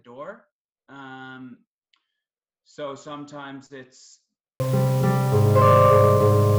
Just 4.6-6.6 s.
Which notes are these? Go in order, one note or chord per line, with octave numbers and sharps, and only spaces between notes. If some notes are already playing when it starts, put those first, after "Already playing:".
Already playing: C3 C5
G3
G3
G#2
C5
D#3 D5
G#2
G#2